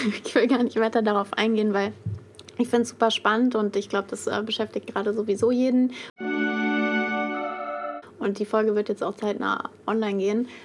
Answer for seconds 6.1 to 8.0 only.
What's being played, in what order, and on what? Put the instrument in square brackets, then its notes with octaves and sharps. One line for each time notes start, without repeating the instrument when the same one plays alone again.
[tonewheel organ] A3 F#4 [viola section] D4 F#5
[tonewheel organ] D5 F5 E6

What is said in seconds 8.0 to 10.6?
Und die Folge wird jetzt auch zeitnah online gehen,